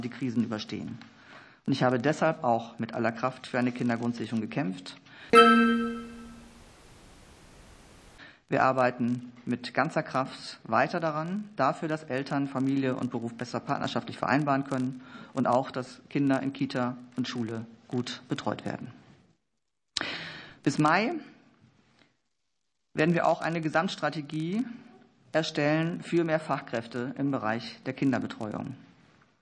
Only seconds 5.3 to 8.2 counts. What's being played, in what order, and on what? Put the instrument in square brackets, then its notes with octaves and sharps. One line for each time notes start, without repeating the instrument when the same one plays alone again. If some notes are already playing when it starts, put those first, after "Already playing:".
[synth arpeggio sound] A#3 E6 G6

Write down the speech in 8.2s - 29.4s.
wir arbeiten mit ganzer Kraft weiter daran, dafür, dass Eltern Familie und Beruf besser partnerschaftlich vereinbaren können und auch, dass Kinder in Kita und Schule gut betreut werden. Bis Mai werden wir auch eine Gesamtstrategie erstellen für mehr Fachkräfte im Bereich der Kinderbetreuung.